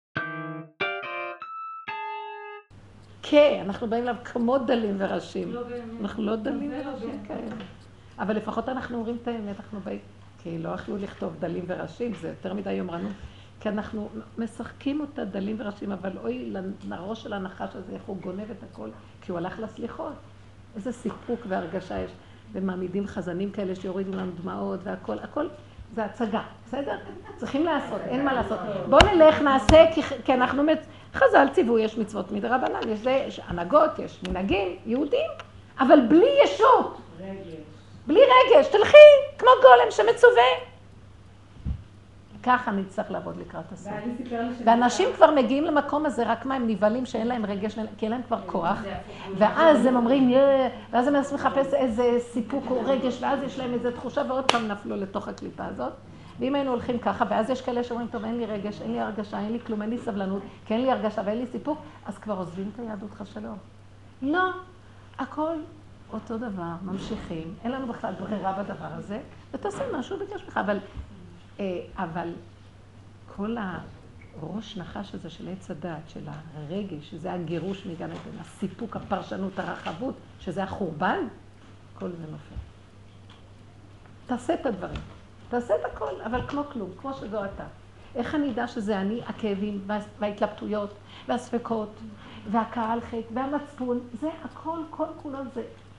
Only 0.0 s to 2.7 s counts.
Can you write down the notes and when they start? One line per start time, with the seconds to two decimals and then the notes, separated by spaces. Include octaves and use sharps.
0.17 D#3 E3 E5 D6 G6
0.81 G4 D5 F5
1.03 F4 C5 D5 D#5
1.42 E6
1.88 G#4 A5